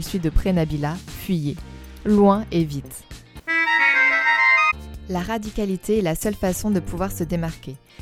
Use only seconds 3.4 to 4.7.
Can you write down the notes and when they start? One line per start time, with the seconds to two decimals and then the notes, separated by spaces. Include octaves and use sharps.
3.48 E4
3.66 A#5
3.79 C#4
3.94 C5
4.11 E5
4.24 A#5
4.38 C6
4.57 D#6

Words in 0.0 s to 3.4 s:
suit de près Nabila, fuyez. Loin et vite.